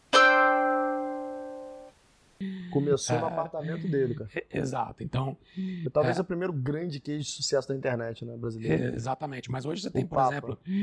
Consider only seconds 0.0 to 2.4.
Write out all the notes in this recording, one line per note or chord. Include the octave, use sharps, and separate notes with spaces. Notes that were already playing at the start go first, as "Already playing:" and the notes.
D4 C5 G5 E6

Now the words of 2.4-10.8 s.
Começou é, no apartamento dele, cara. Exato, então... talvez é, o primeiro grande case de sucesso da internet, né, brasileiro. exatamente, mas hoje você o tem, por Papa. exemplo...